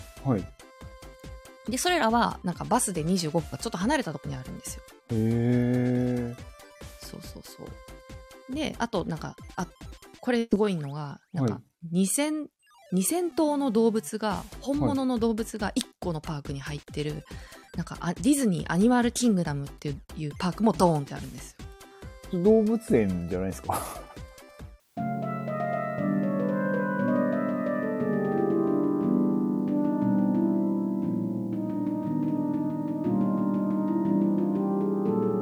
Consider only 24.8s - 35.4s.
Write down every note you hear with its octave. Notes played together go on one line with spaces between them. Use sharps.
C#3 F#3 A3 C#4 F5
E5
D#5
F5
E5
D#3 G3 B3 D4 D5
C#5
B4
C5
B4
B2 G#3 B3 D4 C#5
D#5
D5
E5
D#5
D5
A4
D3 G3 A#3 D4 G#4
G4
G4
E4
F4
E4
D4
D4
E3 G3 B3 D4
D4
D#4
B2 G3 C4
D#4
E4
A#2 F3 A#3 C#4
D#4
D4
D#4
D#3 G#3 B3 D4
D#4
D4
D#4
D4
D#4
B2 G3 A#3 C#4 F4
D#4
D4
D#4
D#4
E4
E3 G3 C4 D4
D#4
F4
G4
G#4
A#2 F#3 A#3 A4
G#4